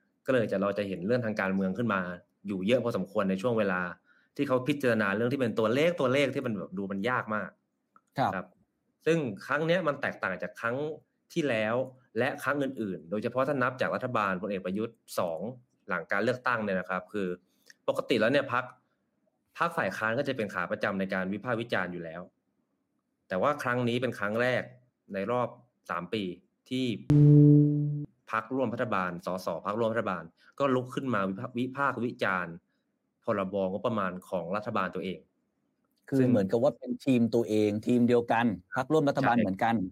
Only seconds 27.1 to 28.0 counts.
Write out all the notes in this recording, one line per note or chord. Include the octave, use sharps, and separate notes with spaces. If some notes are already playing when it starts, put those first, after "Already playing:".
Already playing: D3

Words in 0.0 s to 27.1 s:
ก็เลยจะเราจะเห็นเรื่องทางการเมืองขึ้นมาอยู่เยอะพอสมควรในช่วงเวลาที่เขาพิจารณาเรื่องที่เป็นตัวเลขตัวเลขที่มันแบบดูมันยากมากครับซึ่งครั้งนี้มันแตกต่างจากครั้งที่แล้วและครั้งอื่นๆ โดยเฉพาะถ้านับจากรัฐบาลพลเอกประยุทธ์สองหลังการเลือกตั้งเนี่ยนะครับ คือปกติแล้วเนี่ยพักพักฝ่ายค้านก็จะเป็นขาประจำในการวิพากษ์วิจารณ์อยู่แล้วแต่ว่าครั้งนี้เป็นครั้งแรกในรอบสามปีที่